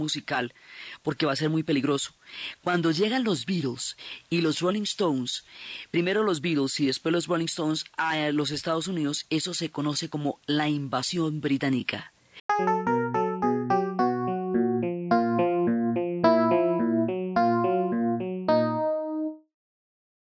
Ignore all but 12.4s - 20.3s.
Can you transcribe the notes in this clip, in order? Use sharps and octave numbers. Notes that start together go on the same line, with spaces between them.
G#4
F#3
A4
B2 A#4
F#3 A4
B2 G#4
F#3 G4
B2 F#4
F#3
A#2
F3
A#2 F4
F3
A#2
F3
A#2 E4
F3
A#2
F#3
A#2 F4
F#3
A#2
F#3
A#2 D#4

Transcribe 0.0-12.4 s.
musical, porque va a ser muy peligroso. Cuando llegan los Beatles y los Rolling Stones, primero los Beatles y después los Rolling Stones a los Estados Unidos, eso se conoce como la invasión británica